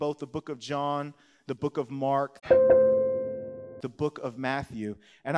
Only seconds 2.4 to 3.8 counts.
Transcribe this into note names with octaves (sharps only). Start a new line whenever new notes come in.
C5
C5